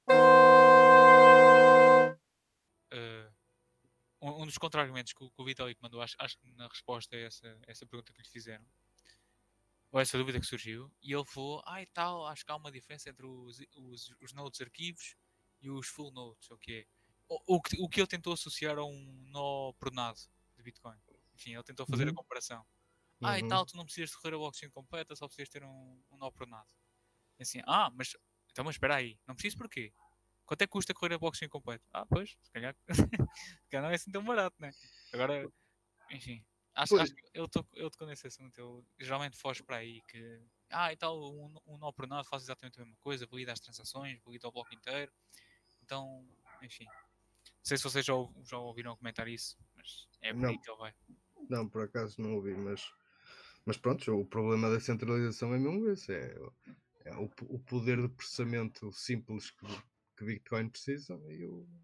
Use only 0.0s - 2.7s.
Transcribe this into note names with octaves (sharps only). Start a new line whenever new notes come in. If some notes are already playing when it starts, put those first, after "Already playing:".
D#3 B3 C5